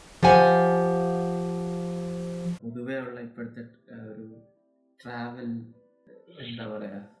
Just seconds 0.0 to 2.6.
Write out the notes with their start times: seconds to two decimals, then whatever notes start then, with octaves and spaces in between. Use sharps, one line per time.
0.23 F3 G4 F#5 G#5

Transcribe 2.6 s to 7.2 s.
പൊതുവേ ഉള്ള ഇപ്പോഴത്തെ ഒരു ട്രാവൽ എന്താ പറയാ